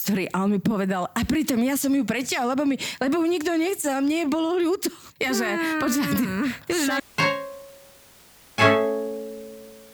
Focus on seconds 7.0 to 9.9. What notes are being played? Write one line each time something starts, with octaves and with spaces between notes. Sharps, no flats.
C5 C#5 A#5
A3 C#4 G#4 A4 G#5